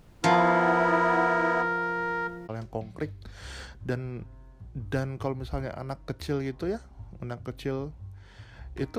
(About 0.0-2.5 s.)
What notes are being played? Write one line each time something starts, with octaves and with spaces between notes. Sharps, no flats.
F3 B3 E4 A#4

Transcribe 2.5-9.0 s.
hal yang konkret dan dan kalau misalnya anak kecil gitu ya anak kecil itu